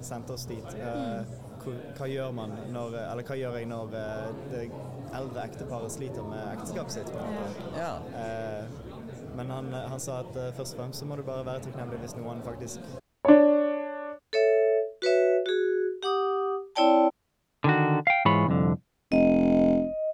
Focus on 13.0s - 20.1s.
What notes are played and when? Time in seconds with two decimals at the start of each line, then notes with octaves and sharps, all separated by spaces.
13.25 D4 C#5
14.33 A4 C#5 E5
15.02 F#4 B4 C#5 E5
15.46 F#4 G#4
16.03 G4 F#5 D6 D#6
16.75 C4 E4 C#5 D5 G5 A5
17.64 D3 D#3 F#4
18.07 F5 G5
18.25 G#2 E3 G#3 F4 C#5 B5
18.47 C2 F2 D3
19.12 F1 D#5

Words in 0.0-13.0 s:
sendte oss dit. Uh, hva, hva gjør man når Eller hva gjør jeg når eh, det eldre ekteparet sliter med ekteskapet sitt? på en måte? ja. Eh, men han, han sa at eh, først og fremst så må du bare være takknemlig hvis noen faktisk